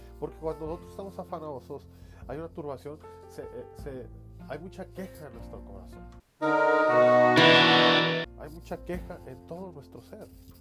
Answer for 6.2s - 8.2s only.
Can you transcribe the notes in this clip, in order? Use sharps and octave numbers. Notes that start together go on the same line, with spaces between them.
D3 D#4 A#4
B2 F#4
E3 D4 A#4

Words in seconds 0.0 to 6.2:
Porque cuando nosotros estamos afanosos, hay una turbación, eh, hay mucha queja en nuestro corazón.